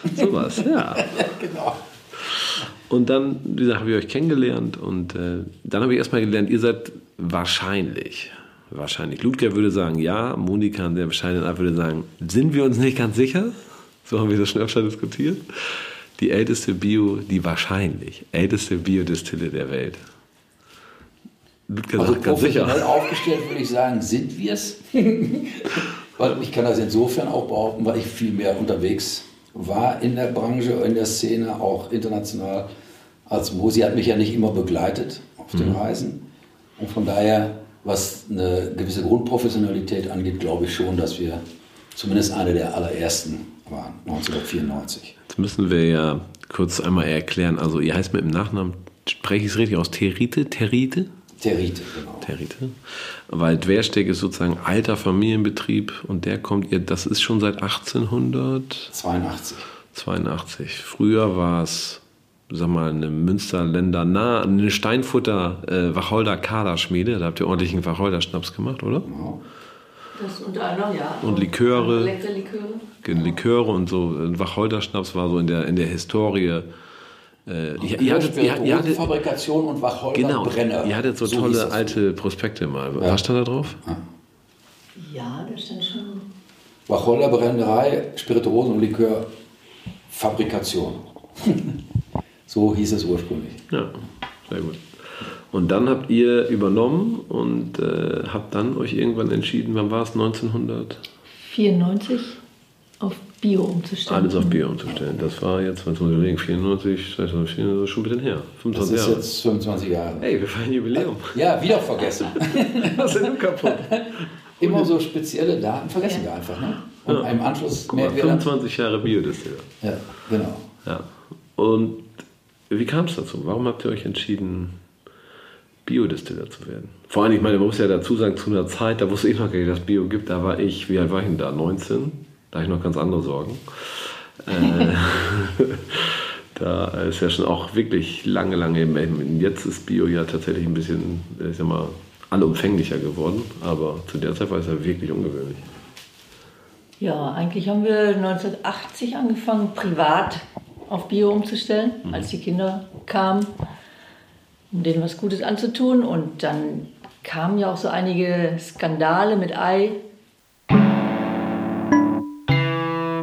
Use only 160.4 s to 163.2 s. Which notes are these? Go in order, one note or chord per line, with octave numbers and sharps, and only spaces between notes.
F#2 A2 C#3 F#3 G#3
D4 B5
C#3 E3 C7